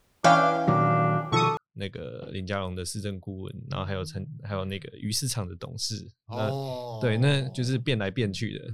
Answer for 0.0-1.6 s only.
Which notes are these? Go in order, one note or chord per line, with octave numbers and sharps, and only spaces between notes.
E3 C#4 D4 F5 G5
A#2 D#3 F#3 D4
B2 D#3 F3 A4 C#6 D#6